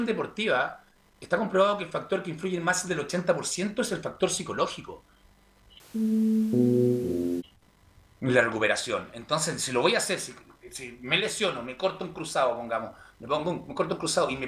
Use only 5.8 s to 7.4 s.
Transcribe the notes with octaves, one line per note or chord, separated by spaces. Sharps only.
A3
B2
F2